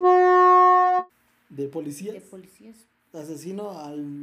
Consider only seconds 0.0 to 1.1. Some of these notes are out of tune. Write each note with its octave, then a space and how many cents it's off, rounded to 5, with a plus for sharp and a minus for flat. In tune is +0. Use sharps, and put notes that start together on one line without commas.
F#4 -30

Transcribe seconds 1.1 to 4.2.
¿De policías? De policías. Asesino al...